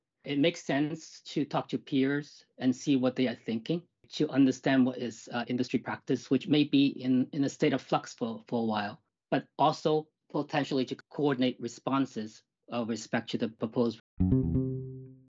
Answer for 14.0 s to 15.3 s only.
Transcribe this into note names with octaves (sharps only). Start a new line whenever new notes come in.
F#2
C3
E2
C3